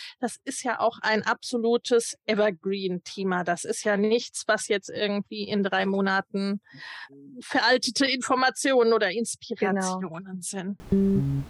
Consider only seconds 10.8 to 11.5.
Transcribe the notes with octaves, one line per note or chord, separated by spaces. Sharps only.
G3
C#3